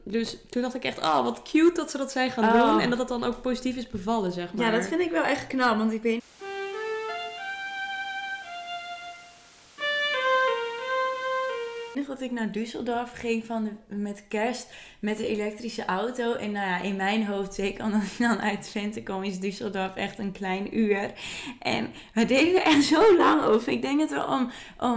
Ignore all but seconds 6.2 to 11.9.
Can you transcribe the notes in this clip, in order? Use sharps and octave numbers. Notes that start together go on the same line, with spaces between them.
G4
A4
F5
G5
F5
D5
C5
A#4
C5
C5
A#4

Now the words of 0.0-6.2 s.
dus toen dacht ik echt, oh, wat cute dat ze dat zijn gaan Oh. doen. En dat het dan ook positief is bevallen, zeg maar. Ja, dat vind ik wel echt knap. Want ik weet